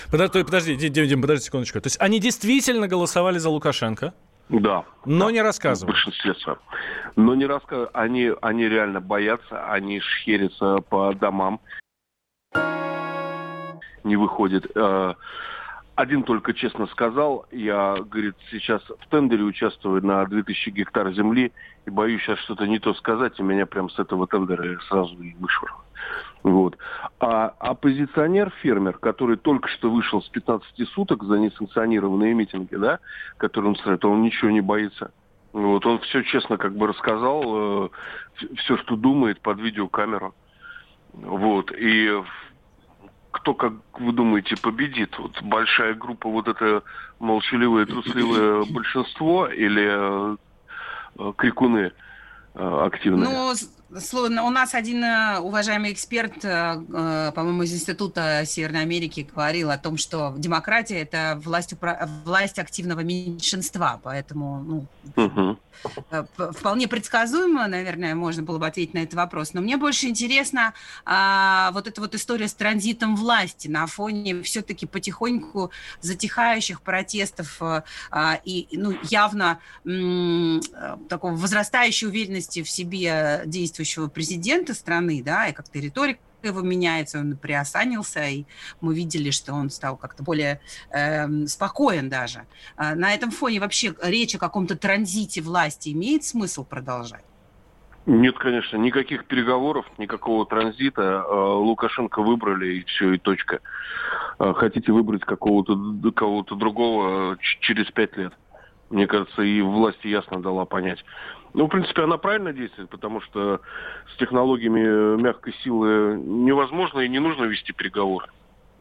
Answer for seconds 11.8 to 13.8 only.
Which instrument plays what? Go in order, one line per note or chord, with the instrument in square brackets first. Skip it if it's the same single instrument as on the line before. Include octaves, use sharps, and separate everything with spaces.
[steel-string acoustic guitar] E3 D#4 F4 [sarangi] C#4 [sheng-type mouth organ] C#5 [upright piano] F6